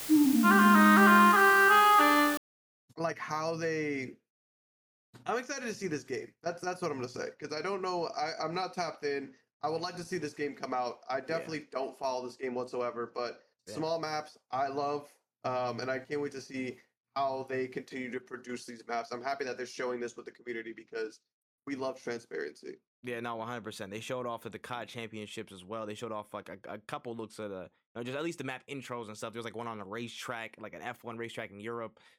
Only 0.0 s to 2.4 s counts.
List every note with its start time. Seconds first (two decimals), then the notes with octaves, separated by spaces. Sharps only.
0.09 D#4
0.17 D4
0.26 C4
0.34 A#3
0.43 G#3 F4
0.50 G4
0.59 F4
0.75 D#4
0.97 G4
1.06 F4
1.33 G#4
1.37 G4
1.69 G#4
1.99 D4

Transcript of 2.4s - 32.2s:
like how they I'm excited to see this game. That's that's what I'm gonna say because I don't know. I I'm not tapped in. I would like to see this game come out. I definitely yeah. don't follow this game whatsoever, but yeah. small maps I love, um, and I can't wait to see how they continue to produce these maps. I'm happy that they're showing this with the community because we love transparency. Yeah, no, one hundred percent. They showed off at the COD championships as well. They showed off like a, a couple looks at the, you know, just at least the map intros and stuff. There was like one on a racetrack, like an F one racetrack in Europe.